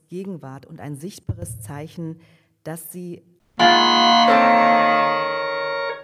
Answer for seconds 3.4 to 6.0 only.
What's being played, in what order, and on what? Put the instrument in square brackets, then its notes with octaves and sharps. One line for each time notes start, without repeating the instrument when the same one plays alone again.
[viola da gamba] D#3 [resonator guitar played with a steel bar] G#3 F4 [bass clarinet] A#3 [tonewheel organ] F#5 B5 C6
[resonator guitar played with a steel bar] C4 A4 C5 [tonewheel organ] A#4 C#5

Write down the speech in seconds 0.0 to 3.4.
Gegenwart und ein sichtbares Zeichen dass sie